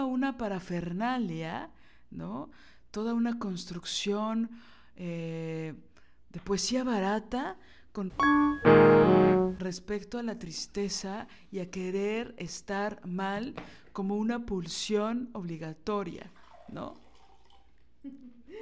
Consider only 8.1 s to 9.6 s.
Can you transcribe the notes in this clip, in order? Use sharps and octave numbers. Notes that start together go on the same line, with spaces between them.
D4 C#6 G#6
A#2 D#3 G#3 A#4
F#3